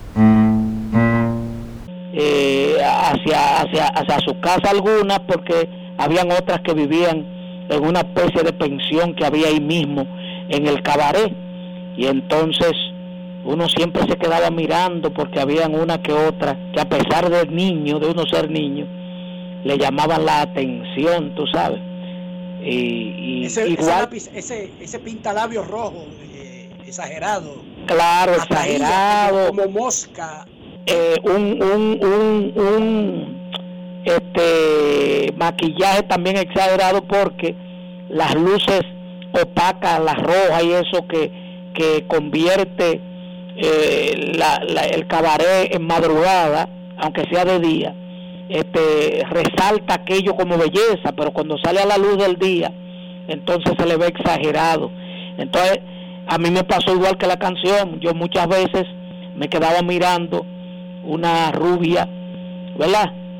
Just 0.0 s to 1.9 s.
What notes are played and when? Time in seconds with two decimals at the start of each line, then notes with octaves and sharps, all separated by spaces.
0.16 A2
0.93 A#2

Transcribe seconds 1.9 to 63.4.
eh, hacia, hacia, hacia su casa algunas porque habían otras que vivían en una especie de pensión que había ahí mismo en el cabaret. Y entonces uno siempre se quedaba mirando porque habían una que otra que a pesar de niño, de uno ser niño, le llamaban la atención, tú sabes. Y, ese, igual, ese, ese, pintalabio rojo, eh, exagerado. Claro, exagerado. Como, mosca. Eh, un, un, un, un este maquillaje también exagerado porque las luces opacas, las rojas y eso que, que convierte eh, la, el cabaret en madrugada, aunque sea de día, este, resalta aquello como belleza, pero cuando sale a la luz del día, entonces se le ve exagerado. Entonces, a mí me pasó igual que la canción, yo muchas veces me quedaba mirando una rubia, ¿verdad?